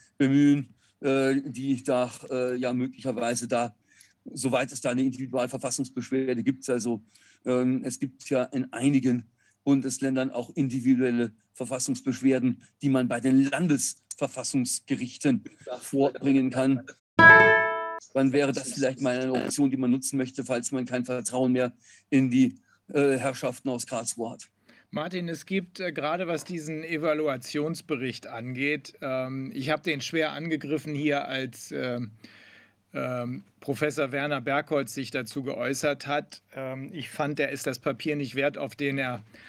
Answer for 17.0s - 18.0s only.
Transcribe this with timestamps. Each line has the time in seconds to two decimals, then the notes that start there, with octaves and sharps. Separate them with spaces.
17.19 E4
17.29 A4
17.40 A4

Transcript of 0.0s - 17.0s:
bemühen, äh, die da äh, ja möglicherweise da, soweit es da eine Individualverfassungsbeschwerde gibt, also ähm, es gibt ja in einigen Bundesländern auch individuelle Verfassungsbeschwerden, die man bei den Landesverfassungsgerichten vorbringen kann.